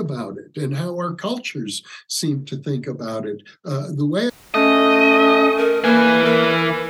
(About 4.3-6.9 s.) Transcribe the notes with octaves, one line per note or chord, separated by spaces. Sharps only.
A3 C#4 D#5
A#4
E3 A#3 B4 G#5
A#4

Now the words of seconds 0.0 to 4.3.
about it and how our cultures seem to think about it. Uh, the way